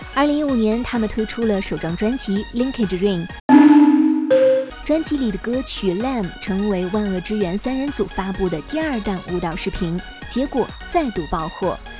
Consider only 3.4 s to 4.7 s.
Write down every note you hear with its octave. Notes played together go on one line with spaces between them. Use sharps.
C4 D4 D#4
C5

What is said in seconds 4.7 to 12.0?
专辑里的歌曲《Lamb》成为万恶之源三人组发布的第二弹舞蹈视频，结果再度爆火。